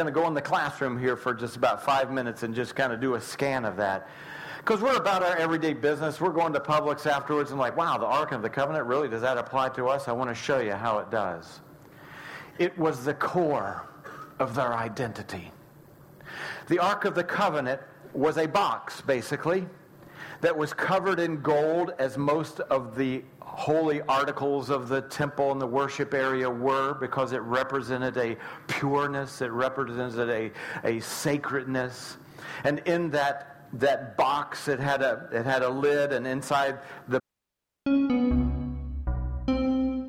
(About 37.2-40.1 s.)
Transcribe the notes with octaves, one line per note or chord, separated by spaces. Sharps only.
C#4
B3
C#2
B1
C4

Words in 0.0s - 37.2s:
gonna go in the classroom here for just about five minutes and just kind of do a scan of that. Because we're about our everyday business. We're going to Publix afterwards and like, wow, the Ark of the Covenant, really? Does that apply to us? I want to show you how it does. It was the core of their identity. The Ark of the Covenant was a box, basically, that was covered in gold, as most of the holy articles of the temple and the worship area were, because it represented a pureness, it represented a, a sacredness. And in that that box it had a it had a lid and inside the